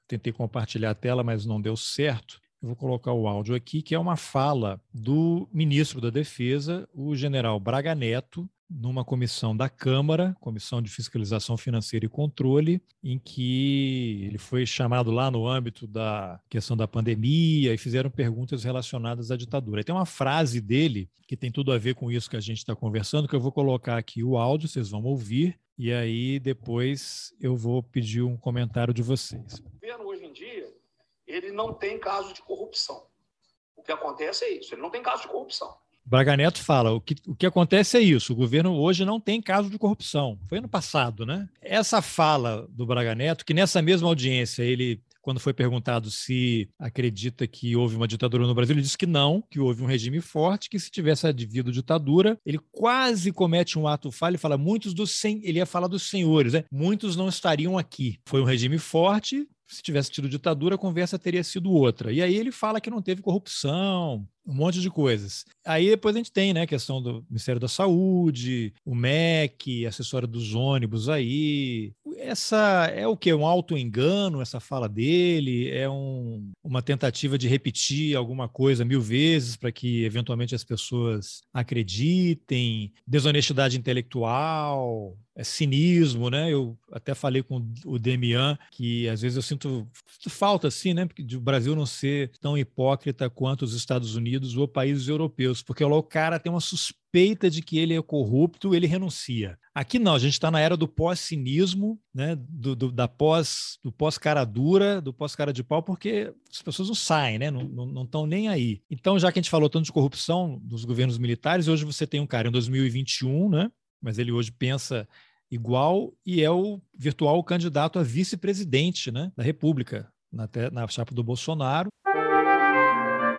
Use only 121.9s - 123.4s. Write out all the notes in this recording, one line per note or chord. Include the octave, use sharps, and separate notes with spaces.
G4
D#3 A4
D#4 G4
F3 G4
D4 G4
C3 C5
A#3
A2 C5
A#3 D5